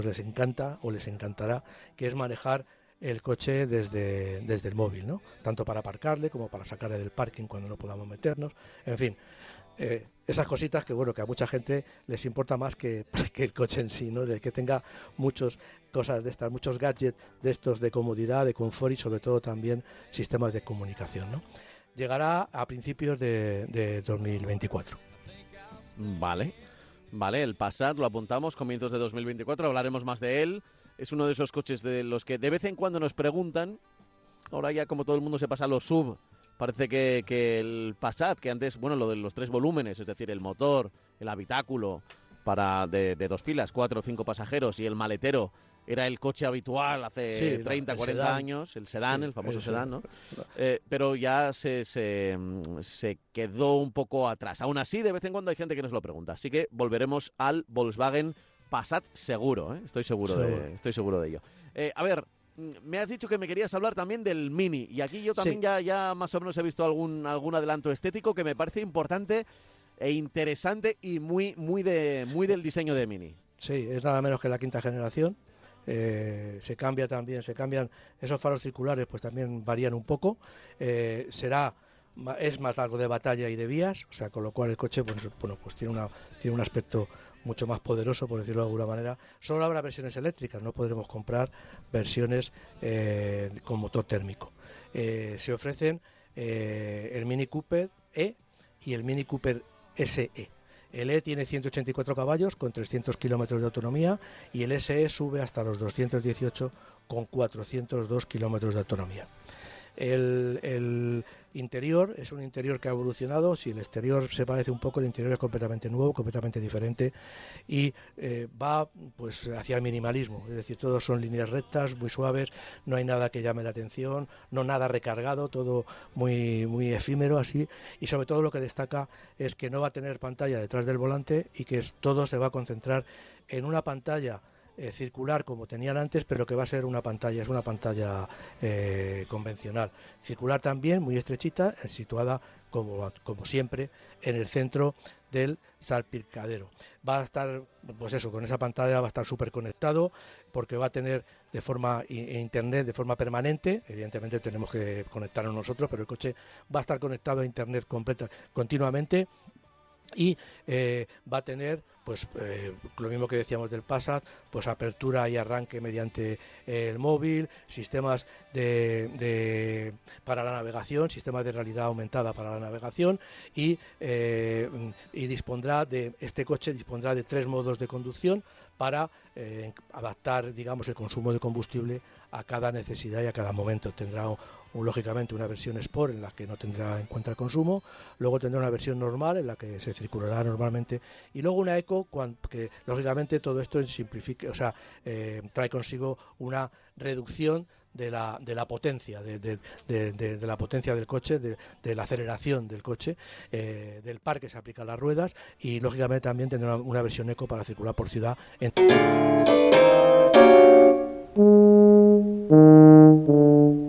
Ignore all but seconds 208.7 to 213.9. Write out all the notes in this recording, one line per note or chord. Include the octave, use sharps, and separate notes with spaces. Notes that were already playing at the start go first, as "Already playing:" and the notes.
F#3
A2 D3 F4 G#4
A3 D4 B4
D#3 E3 C4 D#4 C5
A#3 C#4 D4 F#4 G4 C#5
G#3
D#3
D3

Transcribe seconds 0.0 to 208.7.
les encanta o les encantará, que es manejar el coche desde, desde el móvil, ¿no? Tanto para aparcarle como para sacarle del parking cuando no podamos meternos. En fin, eh, esas cositas que bueno que a mucha gente les importa más que, el coche en sí, ¿no? De que tenga muchas cosas de estas, muchos gadgets de estos de comodidad, de confort y sobre todo también sistemas de comunicación, ¿no? Llegará a principios de, de 2024. Vale. Vale, el Passat lo apuntamos, comienzos de 2024, hablaremos más de él es uno de esos coches de los que de vez en cuando nos preguntan. Ahora ya como todo el mundo se pasa a los sub, parece que, el Passat, que antes, bueno, lo de los tres volúmenes, es decir, el motor, el habitáculo para de, dos filas, cuatro o cinco pasajeros y el maletero era el coche habitual hace 30, 40 años, el sedán, el famoso sedán, ¿no? Eh, pero ya se, se, quedó un poco atrás. Aún así, de vez en cuando hay gente que nos lo pregunta. Así que volveremos al Volkswagen Passat seguro, ¿eh? estoy seguro, De, estoy seguro de ello. Eh, a ver, me has dicho que me querías hablar también del Mini y aquí yo también ya, ya más o menos he visto algún, algún adelanto estético que me parece importante e interesante y muy, muy, de, muy del diseño de Mini. Sí, es nada menos que la quinta generación. Eh, se cambia también, se cambian esos faros circulares, pues también varían un poco. será es más largo de batalla y de vías, o sea, con lo cual el coche, pues, bueno, pues tiene una tiene un aspecto mucho más poderoso, por decirlo de alguna manera. Solo habrá versiones eléctricas, no podremos comprar versiones eh, con motor térmico. Eh, se ofrecen eh, el Mini Cooper E y el Mini Cooper SE. El E tiene 184 caballos con 300 kilómetros de autonomía y el SE sube hasta los 218 con 402 kilómetros de autonomía. El, interior es un interior que ha evolucionado, si el exterior se parece un poco, el interior es completamente nuevo, completamente diferente y eh, va pues hacia el minimalismo, es decir, todos son líneas rectas, muy suaves, no hay nada que llame la atención, no nada recargado, todo muy, muy efímero así. Y sobre todo lo que destaca es que no va a tener pantalla detrás del volante y que todo se va a concentrar en una pantalla eh, circular como tenían antes, pero que va a ser una pantalla, es una pantalla eh, convencional. Circular también, muy estrechita, eh, situada como, como siempre en el centro del salpicadero. Va a estar, pues eso, con esa pantalla va a estar súper conectado porque va a tener de forma internet, de forma permanente. Evidentemente tenemos que conectarnos nosotros, pero el coche va a estar conectado a internet completa, continuamente y va a tener pues eh, lo mismo que decíamos del Passat pues apertura y arranque mediante el móvil sistemas para la navegación sistemas de realidad aumentada para la navegación y, eh, y dispondrá de este coche dispondrá de tres modos de conducción para adaptar digamos el consumo de combustible a cada necesidad y a cada momento. Tendrá lógicamente una versión Sport en la que no tendrá en cuenta el consumo, luego tendrá una versión normal en la que se circulará normalmente y luego una Eco que lógicamente todo esto simplifique, o sea, eh, trae consigo una reducción de la, de la potencia, de, de, de, la potencia del coche, de, la aceleración del coche, eh, del par que se aplica a las ruedas y lógicamente también tener una, versión eco para circular por ciudad en